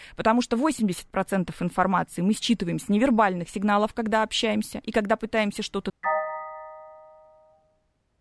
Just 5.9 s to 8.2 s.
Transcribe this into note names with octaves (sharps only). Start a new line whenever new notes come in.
D#5 G5 A#5 D#6 A6 B6